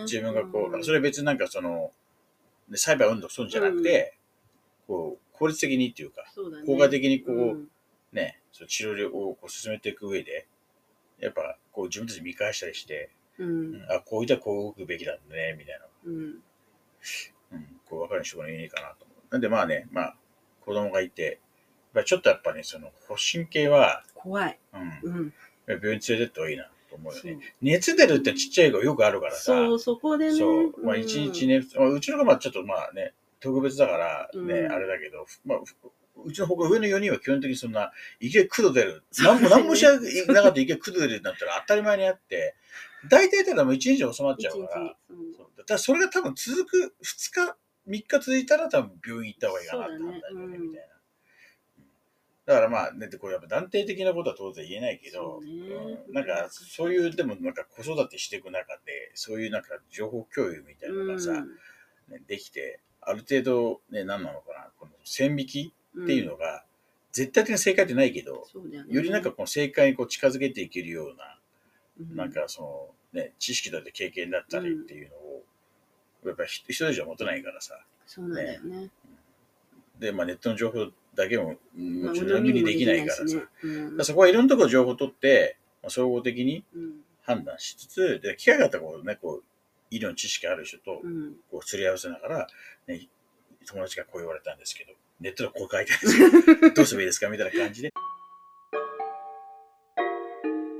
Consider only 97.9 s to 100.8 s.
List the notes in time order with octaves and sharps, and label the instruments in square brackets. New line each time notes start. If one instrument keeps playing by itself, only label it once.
[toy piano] C#6
A4 D5 C#6 D#6
G5
F4 G4 A#4 D5 F5
D#4 A4